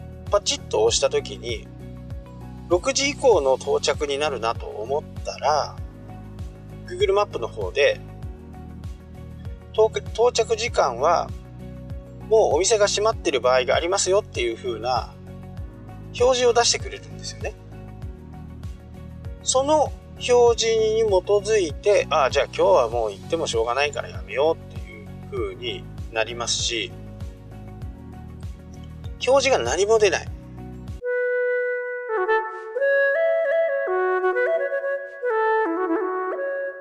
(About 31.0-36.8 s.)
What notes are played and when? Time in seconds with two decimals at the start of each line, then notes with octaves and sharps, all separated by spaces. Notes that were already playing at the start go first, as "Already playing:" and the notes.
31.02 B4
32.09 A4
32.17 F#4
32.27 A4
32.75 B4
32.80 C#5
33.15 E5
33.45 C#5
33.52 E5
33.69 C#5
33.87 F#4
34.22 F#4
34.34 B4
34.47 E5
34.59 C#5
34.71 C#5
34.82 C#5
35.22 B4
35.30 A4
35.66 E4
35.77 F#4
35.88 E4
35.96 A4
36.01 F#4
36.32 E5
36.36 C#5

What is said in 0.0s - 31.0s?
パチッと押した時に 6時以降の到着になるなと思ったら Google マップの方で 到着時間はもうお店が閉まってる場合がありますよっていう風な表示を出してくれるんですよね。その表示に基づいて、ああ、じゃあ今日はもう行ってもしょうがないからやめようっていう風になりますし、表示が何も出ない。